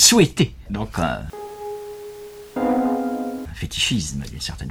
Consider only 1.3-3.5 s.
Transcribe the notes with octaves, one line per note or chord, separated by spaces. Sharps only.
G#4
B3 C4 D#4 G#4 F5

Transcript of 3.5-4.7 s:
fétichisme, d'une certaine